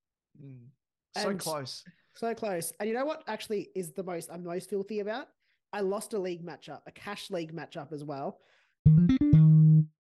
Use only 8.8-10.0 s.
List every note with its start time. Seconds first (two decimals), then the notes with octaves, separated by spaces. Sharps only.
8.86 D#3
8.97 F3
9.09 C4
9.21 D4
9.33 D#3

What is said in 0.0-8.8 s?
Mm. So And- close. So close. And you know what actually is the most I'm most filthy about? I lost a league matchup, a cash league matchup as well,